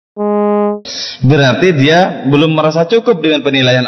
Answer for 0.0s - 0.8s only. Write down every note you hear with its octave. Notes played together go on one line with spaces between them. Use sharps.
G#3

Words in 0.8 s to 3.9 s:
Berarti dia belum merasa cukup dengan penilaian